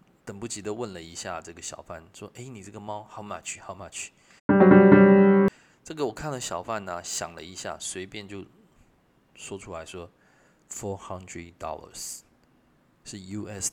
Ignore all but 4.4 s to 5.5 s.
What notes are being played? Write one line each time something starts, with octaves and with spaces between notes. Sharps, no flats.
G3
F#3
G3
G3